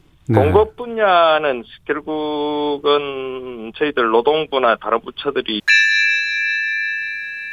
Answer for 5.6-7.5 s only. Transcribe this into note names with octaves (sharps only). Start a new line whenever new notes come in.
G#6 A6 D7 E7